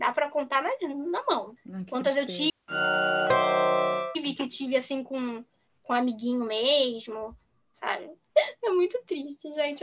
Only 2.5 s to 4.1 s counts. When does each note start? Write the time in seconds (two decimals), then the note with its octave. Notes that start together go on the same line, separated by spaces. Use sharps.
2.70 D#3 F#3 F6 F#6
3.30 C5 E5 D6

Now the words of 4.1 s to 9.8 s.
tive que tive, assim, com, com um amiguinho mesmo, sabe? É muito triste, gente.